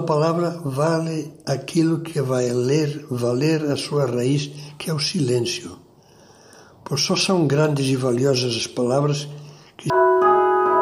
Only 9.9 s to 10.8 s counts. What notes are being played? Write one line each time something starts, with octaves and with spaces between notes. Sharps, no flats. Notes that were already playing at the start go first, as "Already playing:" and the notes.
Already playing: E4 F#4
G#4
E4